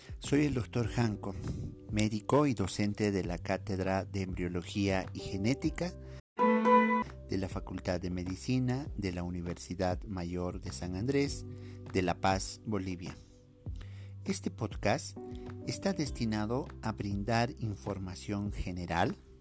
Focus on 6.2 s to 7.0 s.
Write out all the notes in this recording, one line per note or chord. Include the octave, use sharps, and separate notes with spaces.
A3 B4
B4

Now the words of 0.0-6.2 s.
soy el doctor Hanco, médico y docente de la Cátedra de Embriología y Genética